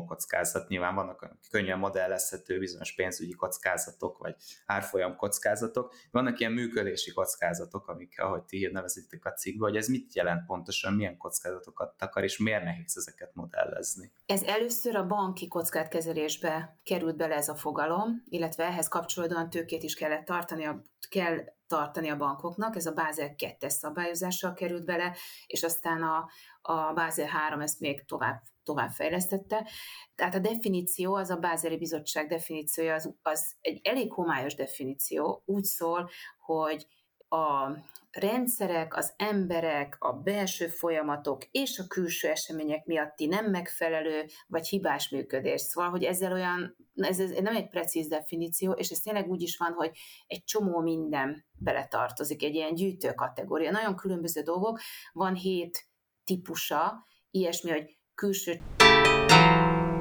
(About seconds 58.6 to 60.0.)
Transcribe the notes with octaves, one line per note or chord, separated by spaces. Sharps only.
C#3 A3 E4 G4 A5
D#5
E3 F#3 F4 C5 A#5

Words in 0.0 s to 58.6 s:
kockázat. Nyilván vannak könnyen modellezhető bizonyos pénzügyi kockázatok, vagy árfolyam kockázatok. Vannak ilyen működési kockázatok, amik, ahogy ti nevezitek a cikkbe, hogy ez mit jelent pontosan, milyen kockázatokat takar, és miért nehéz ezeket modellezni. Ez először a banki kockázatkezelésbe került bele ez a fogalom, illetve ehhez kapcsolódóan tőkét is kellett tartani, a, kell tartani a bankoknak, ez a Bázel 2-es szabályozással került bele, és aztán a, a Bázel 3 ezt még tovább, tovább fejlesztette. Tehát a definíció, az a Bázeli Bizottság definíciója, az, az egy elég homályos definíció, úgy szól, hogy a rendszerek, az emberek, a belső folyamatok és a külső események miatti nem megfelelő vagy hibás működés. Szóval, hogy ezzel olyan, ez, ez nem egy precíz definíció, és ez tényleg úgy is van, hogy egy csomó minden beletartozik, egy ilyen gyűjtő kategória. Nagyon különböző dolgok, van hét típusa, ilyesmi, hogy külső